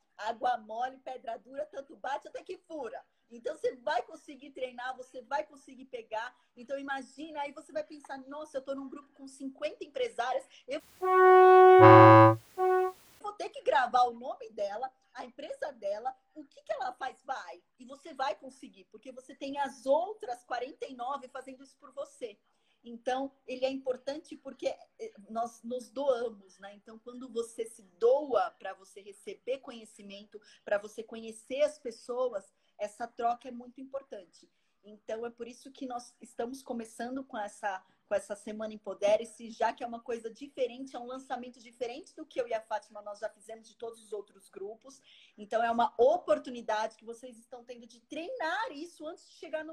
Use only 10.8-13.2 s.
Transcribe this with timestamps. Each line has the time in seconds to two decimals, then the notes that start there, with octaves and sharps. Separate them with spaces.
11.04 F#4
11.81 A2
12.59 F#4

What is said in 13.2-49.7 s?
vou ter que gravar o nome dela, a empresa dela, o que, que ela faz? Vai. E você vai conseguir, porque você tem as outras 49 fazendo isso por você. Então, ele é importante porque eh, nós nos doamos, né? Então, quando você se doa para você receber conhecimento, para você conhecer as pessoas, essa troca é muito importante. Então é por isso que nós estamos começando com essa, com essa Semana Empodere-se, já que é uma coisa diferente, é um lançamento diferente do que eu e a Fátima nós já fizemos de todos os outros grupos. Então é uma oportunidade que vocês estão tendo de treinar isso antes de chegar no